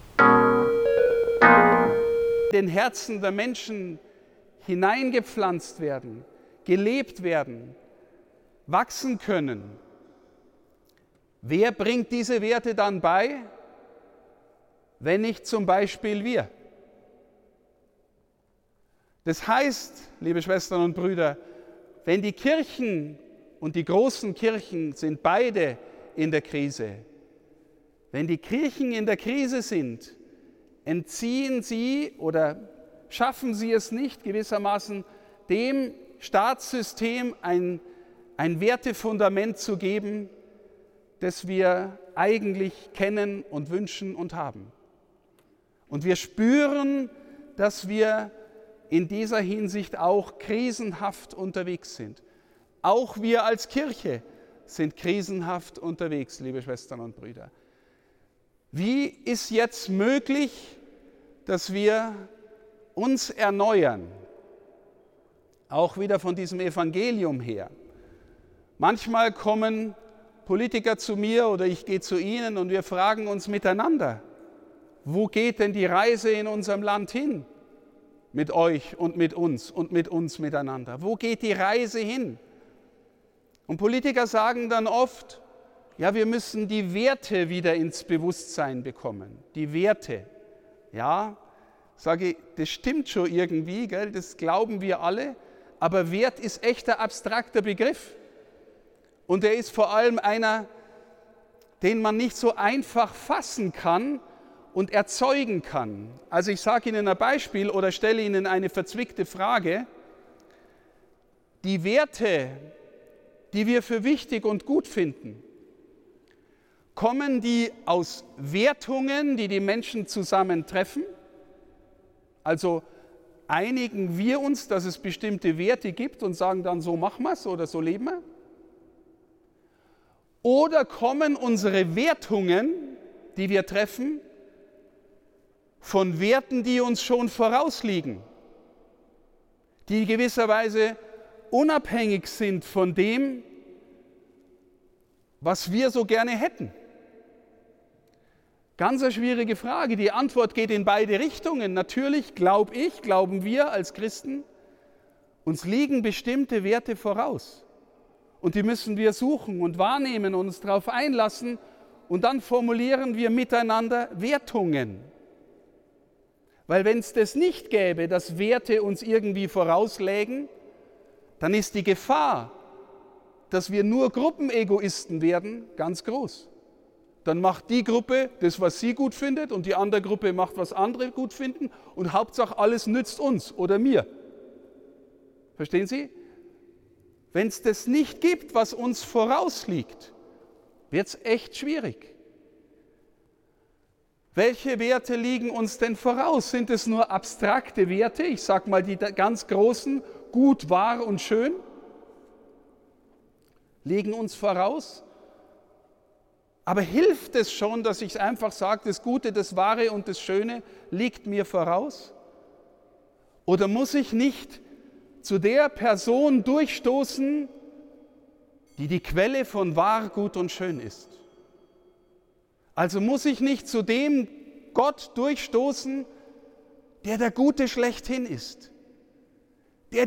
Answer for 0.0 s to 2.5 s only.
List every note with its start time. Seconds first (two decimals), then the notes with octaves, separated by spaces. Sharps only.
0.19 B2 G#3 C#4 A#4
0.86 C#5
0.98 B4
1.10 A#4
1.27 A#4
1.41 A#2 F3 B3 D#4 A#4
1.57 G#4
1.72 A#4